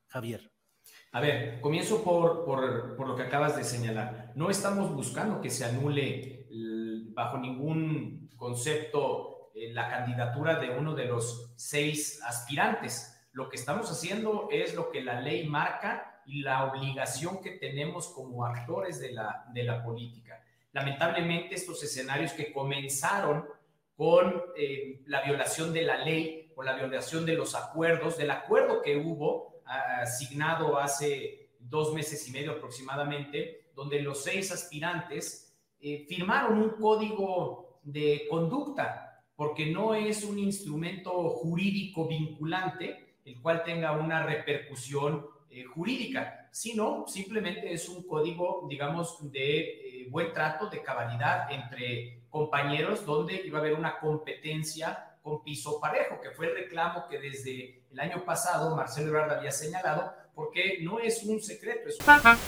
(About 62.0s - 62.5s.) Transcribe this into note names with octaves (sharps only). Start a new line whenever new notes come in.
D4
A#3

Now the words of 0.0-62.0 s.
Javier. A ver, comienzo por, por, lo que acabas de señalar. No estamos buscando que se anule bajo ningún concepto eh, la candidatura de uno de los seis aspirantes. Lo que estamos haciendo es lo que la ley marca y la obligación que tenemos como actores de la, de la política. Lamentablemente, estos escenarios que comenzaron con eh, la violación de la ley, con la violación de los acuerdos, del acuerdo que hubo asignado hace dos meses y medio aproximadamente, donde los seis aspirantes eh, firmaron un código de conducta, porque no es un instrumento jurídico vinculante, el cual tenga una repercusión eh, jurídica, sino simplemente es un código, digamos, de eh, buen trato, de cabalidad entre compañeros, donde iba a haber una competencia con piso parejo, que fue el reclamo que desde el año pasado Marcelo Ebrard había señalado, porque no es un secreto, es